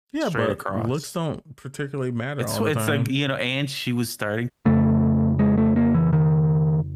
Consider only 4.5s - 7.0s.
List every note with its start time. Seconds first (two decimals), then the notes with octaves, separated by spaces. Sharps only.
4.65 F2 C#3 A3
5.39 G#3
5.58 A3
5.76 A#3
5.94 E3
6.13 D#3